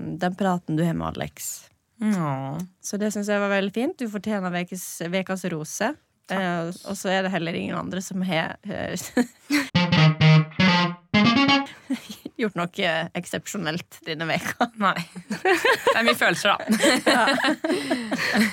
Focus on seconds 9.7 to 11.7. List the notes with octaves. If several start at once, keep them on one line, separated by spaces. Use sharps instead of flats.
F3
F3
D#3
D#3
F#3
F3
G#3
A#3
C#4
C#4